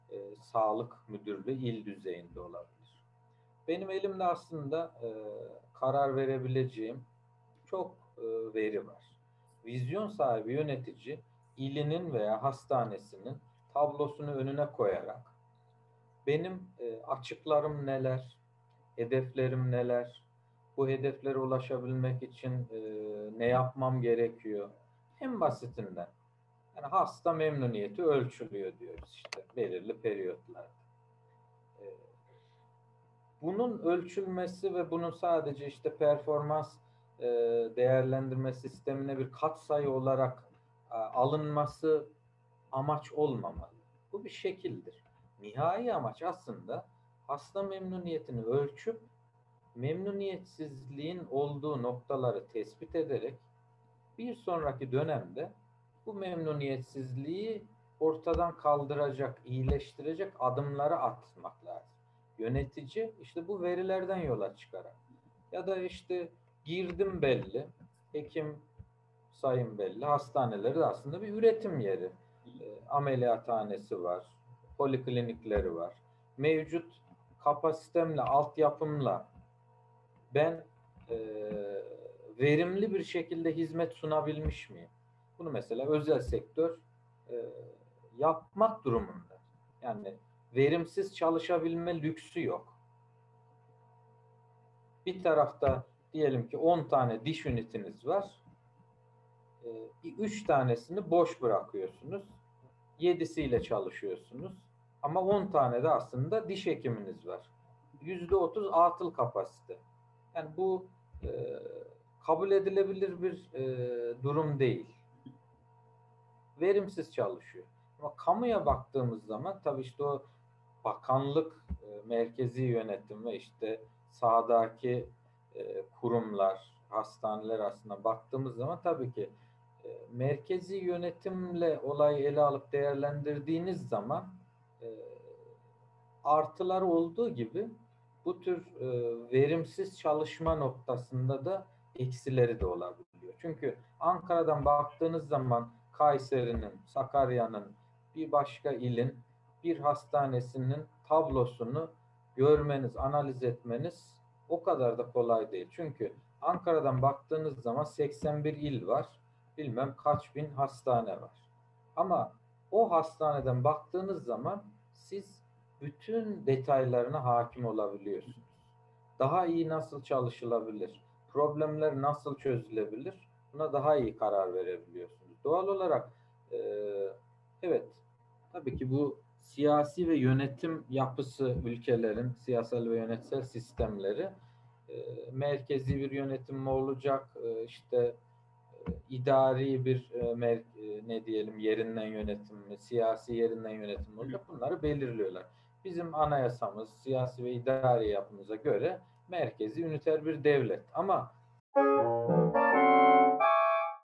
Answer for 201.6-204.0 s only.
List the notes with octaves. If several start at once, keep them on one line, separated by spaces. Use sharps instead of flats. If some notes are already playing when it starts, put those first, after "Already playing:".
C#4 G#4 G#5
A#2
D2 E3 F3
A#3 C#4 D5 A5
D3 F#3 C4 C#4 F#5 C6
E5 G5 G#5 C#6 D6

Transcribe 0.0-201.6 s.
e, sağlık müdürlüğü il düzeyinde olabilir. Benim elimde aslında e, karar verebileceğim çok e, veri var. Vizyon sahibi yönetici ilinin veya hastanesinin tablosunu önüne koyarak benim e, açıklarım neler, hedeflerim neler, bu hedeflere ulaşabilmek için e, ne yapmam gerekiyor? En basitinden. Yani hasta memnuniyeti ölçülüyor diyoruz işte belirli periyotlarda. E, bunun ölçülmesi ve bunun sadece işte performans e, değerlendirme sistemine bir katsayı olarak e, alınması amaç olmamalı. Bu bir şekildir. Nihai amaç aslında hasta memnuniyetini ölçüp memnuniyetsizliğin olduğu noktaları tespit ederek bir sonraki dönemde bu memnuniyetsizliği ortadan kaldıracak, iyileştirecek adımları atmak lazım. Yönetici işte bu verilerden yola çıkarak ya da işte girdim belli, hekim sayım belli, hastaneleri de aslında bir üretim yeri. E, ameliyathanesi var, poliklinikleri var. Mevcut kapasitemle, altyapımla ben e, verimli bir şekilde hizmet sunabilmiş miyim? Bunu mesela özel sektör e, yapmak durumunda. Yani verimsiz çalışabilme lüksü yok. Bir tarafta diyelim ki 10 tane diş ünitiniz var. 3 tanesini boş bırakıyorsunuz. 7'siyle çalışıyorsunuz. Ama 10 tane de aslında diş hekiminiz var. %30 atıl kapasite. Yani bu e, kabul edilebilir bir e, durum değil. Verimsiz çalışıyor. Ama kamuya baktığımız zaman tabii işte o bakanlık, e, merkezi yönetim ve işte sahadaki e, kurumlar, hastaneler aslında baktığımız zaman tabii ki e, merkezi yönetimle olayı ele alıp değerlendirdiğiniz zaman e, artılar olduğu gibi bu tür e, verimsiz çalışma noktasında da eksileri de olabiliyor. Çünkü Ankara'dan baktığınız zaman Kayseri'nin, Sakarya'nın, bir başka ilin bir hastanesinin tablosunu görmeniz, analiz etmeniz o kadar da kolay değil. Çünkü Ankara'dan baktığınız zaman 81 il var. Bilmem kaç bin hastane var. Ama o hastaneden baktığınız zaman siz bütün detaylarına hakim olabiliyorsunuz. Daha iyi nasıl çalışılabilir? Problemler nasıl çözülebilir? Buna daha iyi karar verebiliyorsunuz. Doğal olarak e, evet tabii ki bu siyasi ve yönetim yapısı ülkelerin siyasal ve yönetsel sistemleri e, merkezi bir yönetim mi olacak e, işte e, idari bir e, e, ne diyelim yerinden yönetim mi siyasi yerinden yönetim mi olacak bunları belirliyorlar. Bizim anayasamız siyasi ve idari yapımıza göre merkezi üniter bir devlet ama